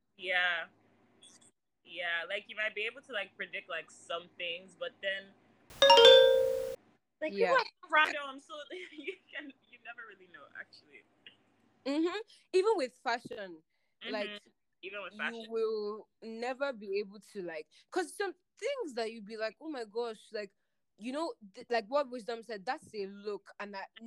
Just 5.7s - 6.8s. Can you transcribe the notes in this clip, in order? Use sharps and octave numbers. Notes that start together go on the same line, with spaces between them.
C#5
A#5
A#4
C5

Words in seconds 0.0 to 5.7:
Yeah. Yeah, like you might be able to like predict like some things, but then